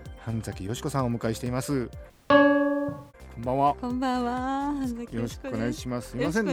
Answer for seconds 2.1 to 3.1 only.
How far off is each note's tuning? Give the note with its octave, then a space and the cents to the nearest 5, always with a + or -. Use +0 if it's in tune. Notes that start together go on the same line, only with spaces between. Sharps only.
D4 -40 C#5 +0